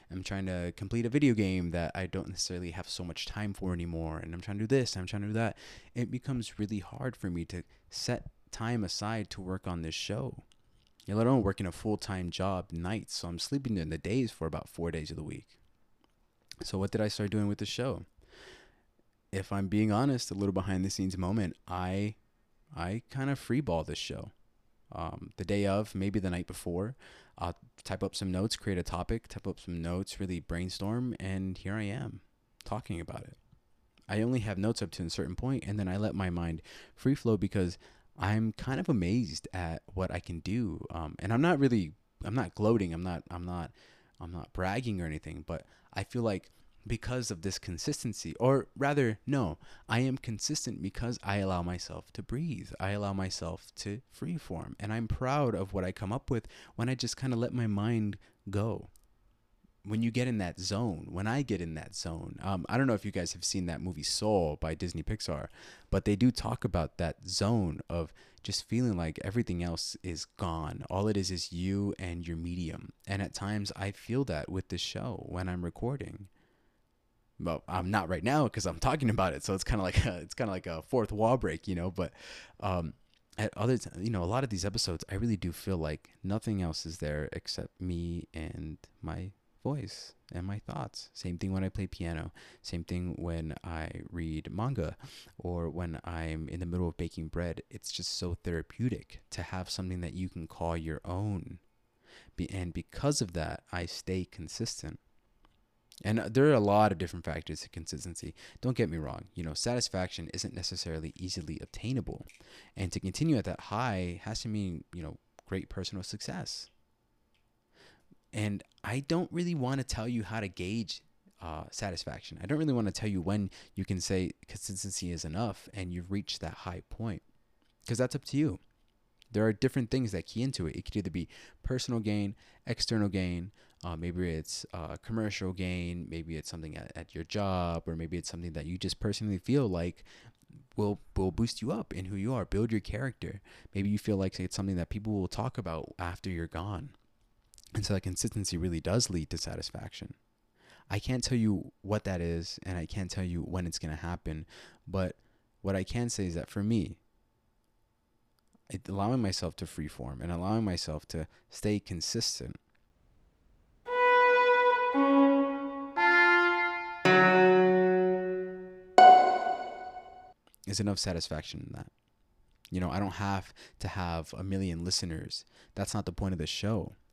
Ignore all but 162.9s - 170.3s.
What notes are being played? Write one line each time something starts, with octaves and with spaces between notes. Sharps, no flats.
B4
C#4
F4 A5
F#3
F#5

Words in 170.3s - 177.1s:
is enough satisfaction in that. You know, I don't have to have a million listeners. That's not the point of the show.